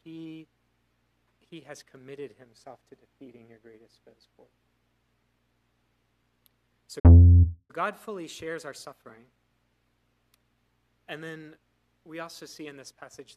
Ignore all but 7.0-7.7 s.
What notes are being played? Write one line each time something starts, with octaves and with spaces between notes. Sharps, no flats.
F2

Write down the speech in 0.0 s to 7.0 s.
he he has committed himself to defeating your greatest foes for. So